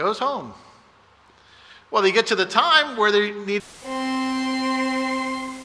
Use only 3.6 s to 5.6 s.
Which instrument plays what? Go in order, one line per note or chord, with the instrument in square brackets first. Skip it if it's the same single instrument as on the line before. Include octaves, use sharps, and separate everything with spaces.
[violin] C4 C6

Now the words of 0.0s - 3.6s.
goes home. Well, they get to the time where they need